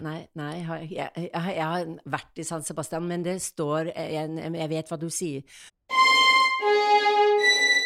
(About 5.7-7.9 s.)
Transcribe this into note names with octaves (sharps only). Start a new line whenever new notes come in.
C6
G#4
B6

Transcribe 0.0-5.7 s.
Nei, nei jeg, har, jeg, jeg, jeg, har vært i San Sebastian, men det står Jeg, vet hva du sier.